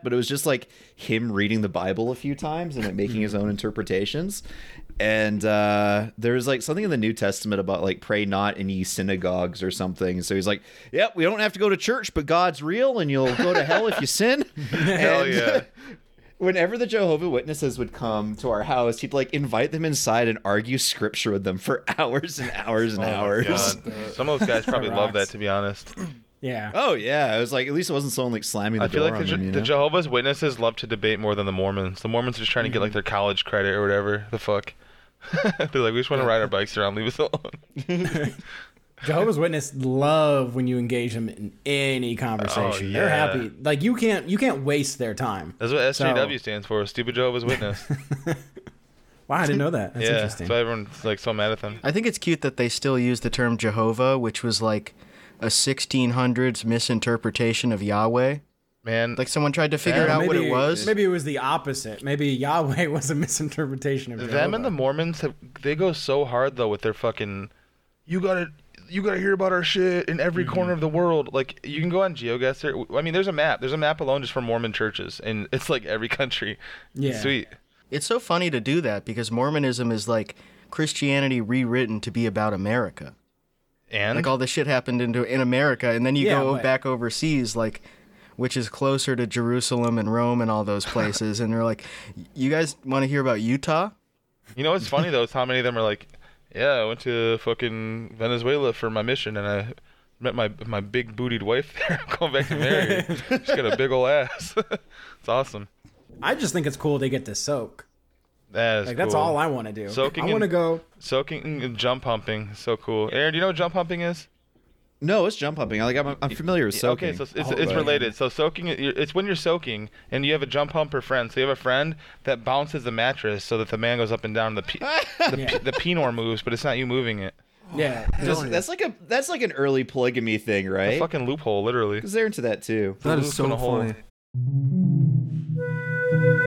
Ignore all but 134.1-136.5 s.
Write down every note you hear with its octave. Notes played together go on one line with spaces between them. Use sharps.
B2
C#3
F#3
C#3 E3
B2 D#3
B4
B2 D#3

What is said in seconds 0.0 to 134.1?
But it was just like him reading the Bible a few times and making his own interpretations. And uh, there's like something in the New Testament about like pray not in ye synagogues or something. So he's like, "Yep, we don't have to go to church, but God's real, and you'll go to hell if you sin." Hell And- yeah. whenever the Jehovah Witnesses would come to our house, he'd like invite them inside and argue scripture with them for hours and hours and hours. Oh God. Some of those guys probably love that, to be honest. Yeah. Oh yeah, it was like at least it wasn't someone like slamming the I feel door like on the, them. Je- You the? Jehovah's Witnesses love to debate more than the Mormons. The Mormons are just trying to get like their college credit or whatever. The fuck. They're like, we just want to ride our bikes around, leave us alone. Jehovah's Witness love when you engage them in any conversation. Oh, They're happy. Like you can't you can't waste their time. That's what SJW So- stands for. Stupid Jehovah's Witness. Wow, I didn't know that. That's yeah, interesting. so everyone's like so mad at them. I think it's cute that they still use the term Jehovah, which was like a 1600s misinterpretation of Yahweh. Man, Like someone tried to figure Yeah, out what it was. Maybe it was the opposite. Maybe Yahweh was a misinterpretation of them and the Mormons, have, they go so hard though with their fucking. You gotta, you gotta hear about our shit in every Mm-hmm. corner of the world. Like you can go on GeoGuessr. I mean, there's a map. There's a map alone just for Mormon churches, and it's like every country. Yeah. Sweet. It's so funny to do that because Mormonism is like Christianity rewritten to be about America. And Like all this shit happened into in America, and then you Yeah, go but- back overseas, like which is closer to Jerusalem and Rome and all those places, and they're like, "You guys want to hear about Utah?" You know what's funny though is how many of them are like, yeah, I went to fucking Venezuela for my mission and I met my my big bootied wife there. I'm going back to marry. her. She's got a big old ass. it's awesome. I just think it's cool they get to soak. That is Like that's all I want to do. Soaking I want to go. Soaking and jump humping, so cool. Aaron, do you know what jump humping is? No, it's jump humping. Like I'm, I'm familiar with soaking. Okay, so it's, it's, Oh, it's related. So soaking, it's when you're soaking and you have a jump humper friend. So you have a friend that bounces the mattress so that the man goes up and down. The pe- the, Yeah. pe- the penor moves, but it's not you moving it. Yeah. Just- that's like a that's like an early polygamy thing, right? A right? fucking loophole, literally. Because they're into that too. That is Loop so in hole. funny.